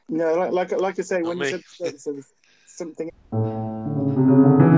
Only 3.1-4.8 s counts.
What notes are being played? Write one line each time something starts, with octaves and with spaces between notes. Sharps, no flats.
A2
D3
C#3
C3
C#3
D3
E3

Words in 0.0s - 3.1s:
No, like like, like I say, when you said Strokes, there was something